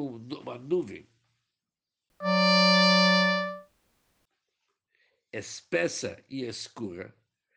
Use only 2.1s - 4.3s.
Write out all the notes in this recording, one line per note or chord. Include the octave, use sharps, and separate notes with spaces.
F#3 D5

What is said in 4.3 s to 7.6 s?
espessa e escura